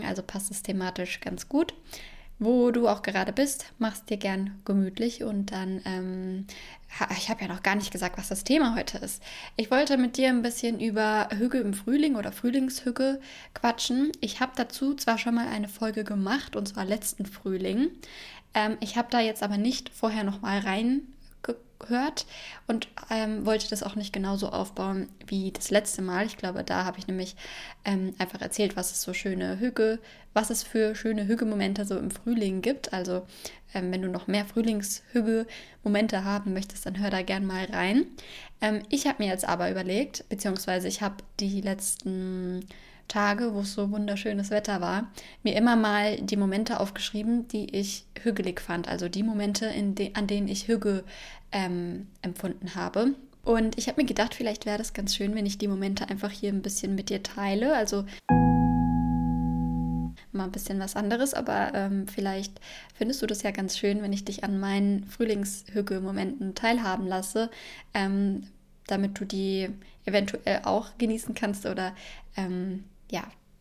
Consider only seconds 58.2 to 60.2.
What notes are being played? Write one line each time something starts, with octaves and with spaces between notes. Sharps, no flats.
A1 E3 B3 G#5